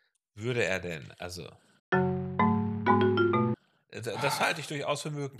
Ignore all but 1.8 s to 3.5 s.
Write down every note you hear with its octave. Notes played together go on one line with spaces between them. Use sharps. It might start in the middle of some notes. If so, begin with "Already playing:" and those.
F#2 C#3 F#3 F#4
G#2 F#3 A3
G#2 G#3 B3 F#4
F#4
F4
B2 A3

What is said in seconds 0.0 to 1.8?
würde er denn, also